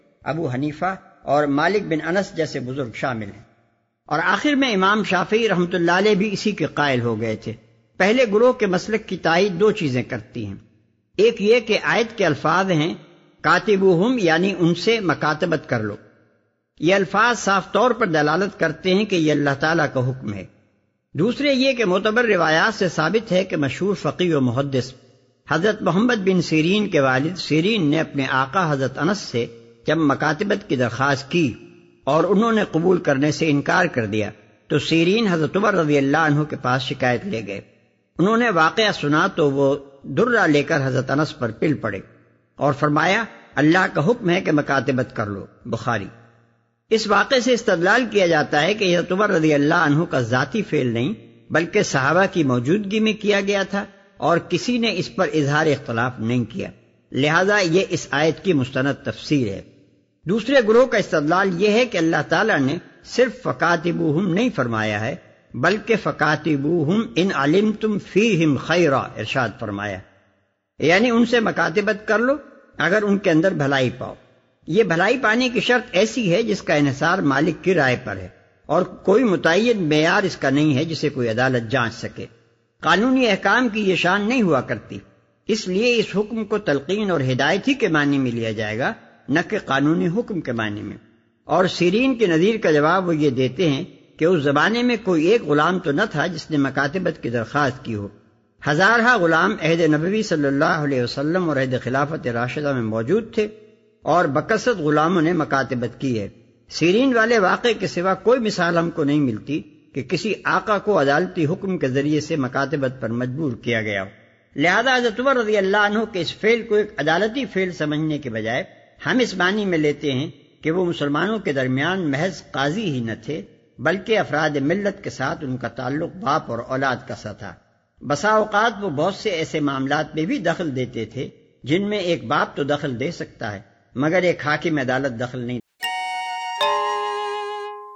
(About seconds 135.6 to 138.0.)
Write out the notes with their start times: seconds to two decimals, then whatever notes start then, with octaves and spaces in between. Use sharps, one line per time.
135.83 F#5 A#5 A#6 F7
136.61 G#4 D5 A5 C6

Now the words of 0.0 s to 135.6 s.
ابو حنیفہ اور مالک بن انس جیسے بزرگ شامل ہیں۔ اور آخر میں امام شافی رحمۃ اللہ علیہ بھی اسی کے قائل ہو گئے تھے۔ پہلے گروہ کے مسلک کی تائید دو چیزیں کرتی ہیں۔ ایک یہ کہ آیت کے الفاظ ہیں کاتب یعنی ان سے مکاتبت کر لو۔ یہ الفاظ صاف طور پر دلالت کرتے ہیں کہ یہ اللہ تعالیٰ کا حکم ہے۔ دوسرے یہ کہ معتبر روایات سے ثابت ہے کہ مشہور فقی و محدث حضرت محمد بن سیرین کے والد سیرین نے اپنے آقا حضرت انس سے جب مکاتبت کی درخواست کی اور انہوں نے قبول کرنے سے انکار کر دیا تو سیرین حضرت عمر رضی اللہ عنہ کے پاس شکایت لے گئے۔ انہوں نے واقعہ سنا تو وہ درہ لے کر حضرت انس پر پل پڑے اور فرمایا، اللہ کا حکم ہے کہ مکاتبت کر لو، بخاری۔ اس واقعے سے استدلال کیا جاتا ہے کہ حضرت عمر رضی اللہ عنہ کا ذاتی فعل نہیں، بلکہ صحابہ کی موجودگی میں کیا گیا تھا اور کسی نے اس پر اظہار اختلاف نہیں کیا۔ لہذا یہ اس آیت کی مستند تفسیر ہے۔ دوسرے گروہ کا استدلال یہ ہے کہ اللہ تعالیٰ نے صرف فقاتبوہم نہیں فرمایا ہے، بلکہ فقاتبوہم ان علم تم فی ہم ارشاد فرمایا۔ یعنی ان سے مکاتبت کر لو، اگر ان کے اندر بھلائی پاؤ۔ یہ بھلائی پانے کی شرط ایسی ہے جس کا انحصار مالک کی رائے پر ہے اور کوئی متعین معیار اس کا نہیں ہے جسے کوئی عدالت جانچ سکے۔ قانونی احکام کی یہ شان نہیں ہوا کرتی۔ اس لیے اس حکم کو تلقین اور ہدایت ہی کے معنی میں لیا جائے گا، نہ کہ قانونی حکم کے معنی میں۔ اور سیرین کے نظیر کا جواب وہ یہ دیتے ہیں کہ اس زمانے میں کوئی ایک غلام تو نہ تھا جس نے مکاتبت کی درخواست کی ہو۔ ہزارہ غلام عہد نبوی صلی اللہ علیہ وسلم اور عہد خلافت راشدہ میں موجود تھے۔ اور بکثت غلاموں نے مکاتبت کی ہے۔ سیرین والے واقعے کے سوا کوئی مثال ہم کو نہیں ملتی کہ کسی آقا کو عدالتی حکم کے ذریعے سے مکاتبت پر مجبور کیا گیا ہو۔ لہذا حضرت عمر رضی اللہ عنہ کے اس فیل کو ایک عدالتی فیل سمجھنے کے بجائے ہم اس معنی میں لیتے ہیں کہ وہ مسلمانوں کے درمیان محض قاضی ہی نہ تھے، بلکہ افراد ملت کے ساتھ ان کا تعلق باپ اور اولاد کا سا تھا۔ بسا اوقات وہ بہت سے ایسے معاملات میں بھی دخل دیتے تھے جن میں ایک باپ تو دخل دے سکتا ہے۔ مگر ایک حاکم عدالت دخل نہیں